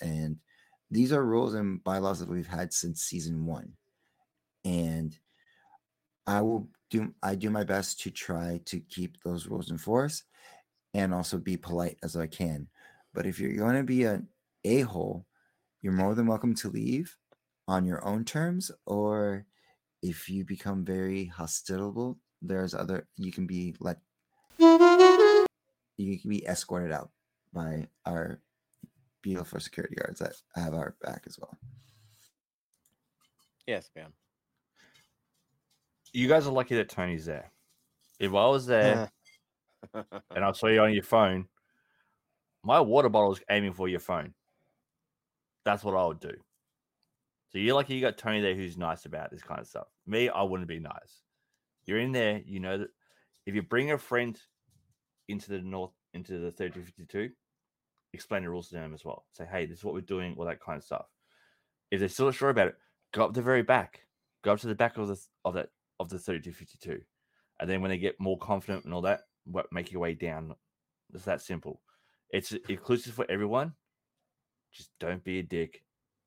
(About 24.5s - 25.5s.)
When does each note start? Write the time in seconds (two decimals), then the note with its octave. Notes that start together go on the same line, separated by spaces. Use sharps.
24.60 E4
24.79 F4
24.98 F#4
25.18 A4
25.22 G#4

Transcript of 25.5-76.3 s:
you can be escorted out by our beautiful security guards that have our back as well. Yes, ma'am. You guys are lucky that Tony's there. If I was there and I saw you on your phone, my water bottle is aiming for your phone. That's what I would do. So you're lucky you got Tony there who's nice about this kind of stuff. Me, I wouldn't be nice. You're in there, you know that if you bring a friend into the north into the 3052, explain the rules to them as well. Say, hey, this is what we're doing, all that kind of stuff. If they're still not sure about it, go up the very back. Go up to the back of the of that of the 3252. And then when they get more confident and all that, make your way down. It's that simple. It's inclusive for everyone. Just don't be a dick.